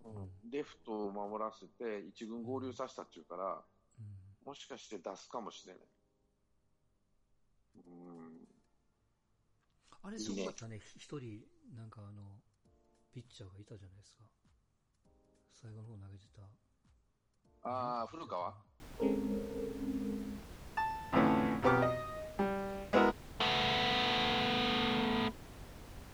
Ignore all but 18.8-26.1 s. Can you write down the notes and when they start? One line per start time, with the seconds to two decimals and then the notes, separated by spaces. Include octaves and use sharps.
19.00 G#3 C4 C#4 A4 A#4
20.77 A5
21.12 F2 A2 D3 E3 A3 C#4
21.63 B1 F2 B3 G4 D6 F6
21.82 D#5
22.39 G3
22.93 G#3 B3 E4 F#4 A#4
23.40 A3 B3